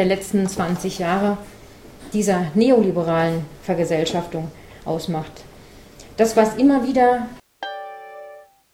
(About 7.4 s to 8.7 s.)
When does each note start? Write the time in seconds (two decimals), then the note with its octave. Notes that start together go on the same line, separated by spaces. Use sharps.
7.63 F#3 A4 D5 G5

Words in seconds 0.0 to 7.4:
letzten 20 Jahre, dieser neoliberalen Vergesellschaftung ausmacht. Das, was immer wieder